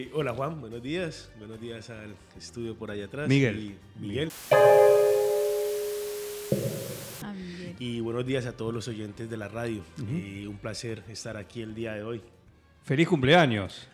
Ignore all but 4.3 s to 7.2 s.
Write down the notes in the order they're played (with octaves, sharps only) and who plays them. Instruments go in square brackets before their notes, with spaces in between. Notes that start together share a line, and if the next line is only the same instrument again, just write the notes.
[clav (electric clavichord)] G#4 C5 D5